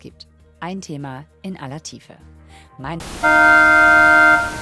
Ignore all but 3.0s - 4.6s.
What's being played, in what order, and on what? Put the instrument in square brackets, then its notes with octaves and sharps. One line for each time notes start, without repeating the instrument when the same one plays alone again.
[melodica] D#4 F5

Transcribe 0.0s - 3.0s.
gibt. Ein Thema in aller Tiefe. Mein